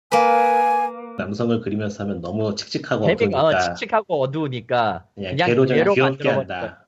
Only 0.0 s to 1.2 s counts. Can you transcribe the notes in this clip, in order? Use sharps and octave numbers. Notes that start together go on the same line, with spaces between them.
A#3 B4 G#5